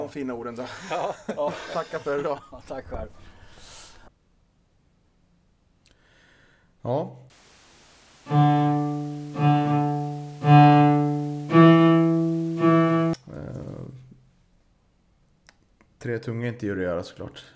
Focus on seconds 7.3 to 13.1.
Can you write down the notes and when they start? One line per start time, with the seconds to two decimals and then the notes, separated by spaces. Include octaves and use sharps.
8.28 D3
9.36 D3
10.43 D3
11.50 E3
12.58 E3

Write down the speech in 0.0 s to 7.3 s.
de fina orden då? Ja, ja. Tacka för idag. ja, tack själv. Ja.